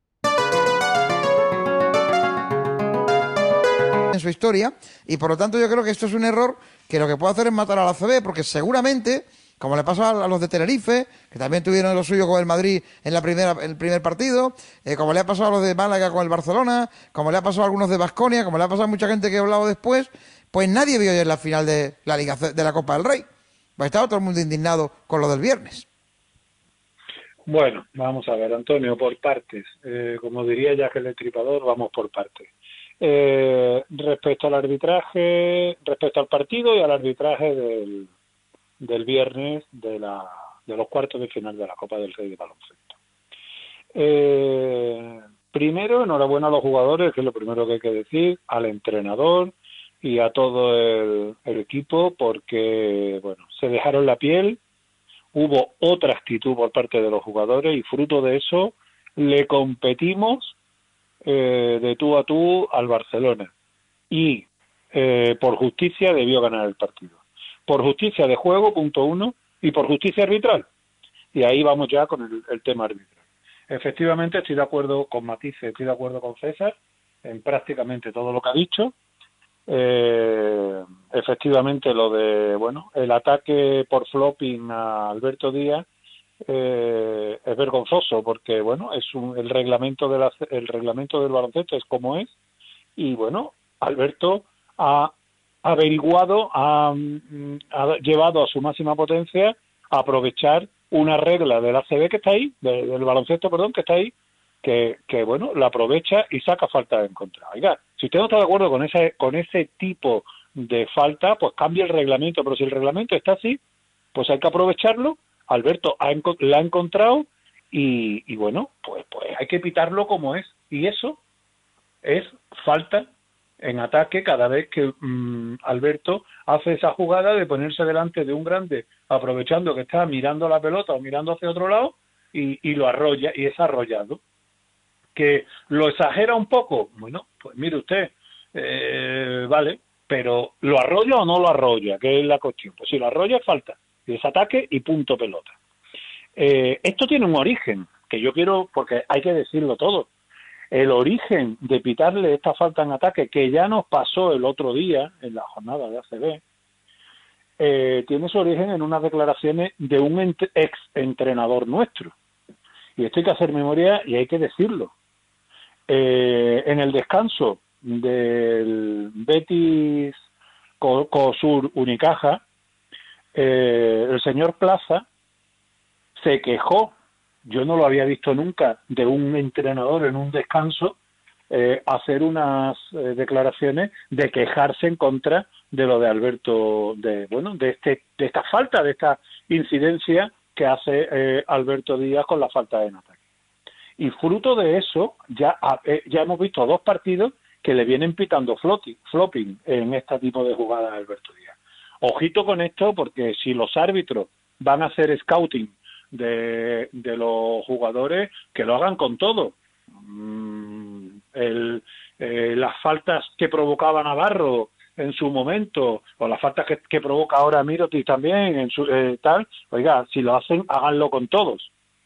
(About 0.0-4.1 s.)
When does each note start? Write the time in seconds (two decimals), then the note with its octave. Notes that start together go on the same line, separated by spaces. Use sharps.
0.24 D4 D5
0.38 C#3 B4
0.52 F3 B4
0.66 B3 B4
0.81 D4 F#5
0.95 C#3 F5
1.09 F3 D5
1.23 B3 C#5
1.38 A4
1.52 F#3
1.66 C#4
1.80 F#4
1.94 A4 D5
2.08 F#3 F5
2.23 C#4
2.37 F#4
2.51 C#3
2.65 C#3
2.79 G#3
2.94 B3
3.08 C#3 F5
3.22 C#3
3.36 G#3 D5
3.50 B3
3.64 G#4 B4
3.79 C#3
3.93 G#3